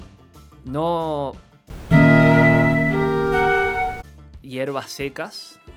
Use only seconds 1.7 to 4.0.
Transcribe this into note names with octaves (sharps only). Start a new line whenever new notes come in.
A#2 D#3 A#3 C#4 A#4 D#5 E5
G4 A#4
F#5